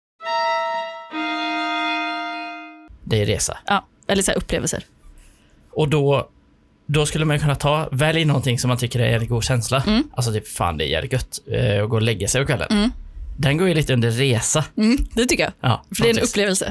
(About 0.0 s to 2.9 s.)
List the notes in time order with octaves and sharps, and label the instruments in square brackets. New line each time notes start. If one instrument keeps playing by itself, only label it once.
[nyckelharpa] E5 A#5
D#4 F5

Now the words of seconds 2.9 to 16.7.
det är resa. Ja, eller så upplevelser. Och då, då skulle man kunna ta, välj någonting som man tycker är en jävligt god känsla. Mm. Alltså typ, fan det är jävligt gött eh, att gå och lägga sig på kvällen. Mm. Den går ju lite under resa. Mm, det tycker jag. Ja, För det är en upplevelse.